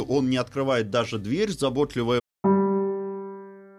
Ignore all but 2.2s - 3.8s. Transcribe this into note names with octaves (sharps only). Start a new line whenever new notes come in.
G3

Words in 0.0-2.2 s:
он не открывает даже дверь, заботливая